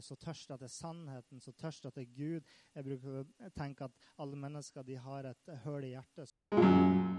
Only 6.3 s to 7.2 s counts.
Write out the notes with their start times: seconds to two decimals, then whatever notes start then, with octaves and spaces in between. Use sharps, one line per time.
6.52 G#3
6.57 A#2
6.62 F#2